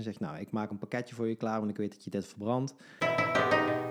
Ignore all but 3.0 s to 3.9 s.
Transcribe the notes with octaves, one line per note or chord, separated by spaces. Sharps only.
B2 E4
E4
G#3 B3 G4
D#4
B2